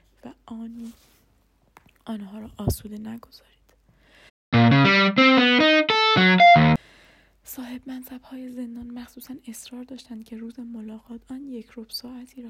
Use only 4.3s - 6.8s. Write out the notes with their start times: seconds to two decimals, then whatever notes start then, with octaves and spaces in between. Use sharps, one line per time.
4.54 A#2
4.71 C#3
4.85 G3
5.18 C4
5.37 B3
5.60 D#4
5.90 A4
6.17 F#3
6.40 F5
6.56 D#2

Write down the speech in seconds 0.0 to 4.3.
و آنی آنها را آسوده نگذارید.